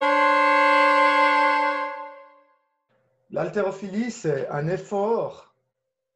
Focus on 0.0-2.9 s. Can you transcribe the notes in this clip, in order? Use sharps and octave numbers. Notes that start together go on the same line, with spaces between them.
D4 C5 C#5